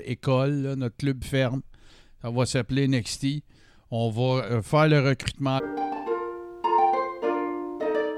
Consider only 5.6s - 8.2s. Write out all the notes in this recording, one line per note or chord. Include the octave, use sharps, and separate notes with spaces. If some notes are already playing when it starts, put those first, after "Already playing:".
Already playing: D4 G4 A#4
G5
A5
F4 A#4
F4 A4 A#5
G5
C5
D4 F4 A#4 D5
D#4 A4 D#5
D5